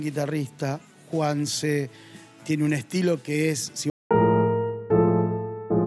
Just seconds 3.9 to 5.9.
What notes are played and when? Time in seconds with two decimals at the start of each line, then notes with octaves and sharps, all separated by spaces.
4.11 A2 F3 G#3 A#4
4.90 A2 F3 G#3 A4
5.70 A2 F3 G#3